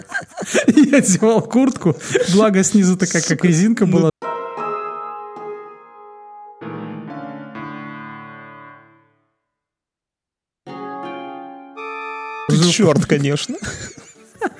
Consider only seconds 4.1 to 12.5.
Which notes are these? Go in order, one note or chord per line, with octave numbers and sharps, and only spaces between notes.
A#4 C5 E5
G#4 D#6 E6
G#4
A#2 D#3 E3 G#3 A3
D3 A3 C#4 F5
A2 D3
F#3 C#4 G#4
F4 G5
A4 D6 D#6